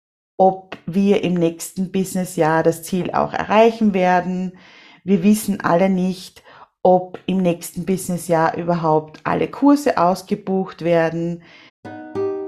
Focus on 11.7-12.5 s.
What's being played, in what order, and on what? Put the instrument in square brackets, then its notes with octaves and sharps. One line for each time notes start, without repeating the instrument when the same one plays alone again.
[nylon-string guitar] B3 D#4
D#4 G4